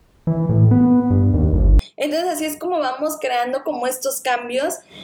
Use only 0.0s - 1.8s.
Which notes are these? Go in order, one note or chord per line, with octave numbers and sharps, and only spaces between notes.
E3
A2
B3
G2
D#2
G1